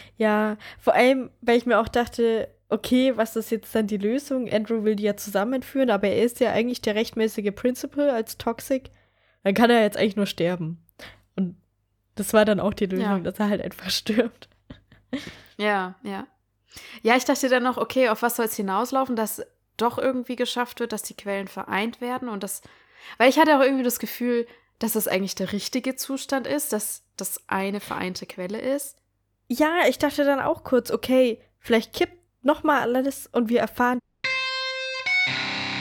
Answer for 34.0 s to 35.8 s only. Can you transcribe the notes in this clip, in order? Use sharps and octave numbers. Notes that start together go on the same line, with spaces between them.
C5
F#5
G2 C3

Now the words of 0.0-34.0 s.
ja. Vor allem, weil ich mir auch dachte, okay, was ist jetzt dann die Lösung? Andrew will die ja zusammenführen, aber er ist ja eigentlich der rechtmäßige Principal als Toxic. Dann kann er jetzt eigentlich nur sterben. Das war dann auch die Lösung, Ja. dass er halt einfach stirbt. Ja, ja. Ja, ich dachte dann noch, okay, auf was soll es hinauslaufen, dass doch irgendwie geschafft wird, dass die Quellen vereint werden und das, weil ich hatte auch irgendwie das Gefühl, dass das eigentlich der richtige Zustand ist, dass das eine vereinte Quelle ist. Ja, ich dachte dann auch kurz, okay, vielleicht kippt noch mal alles und wir erfahren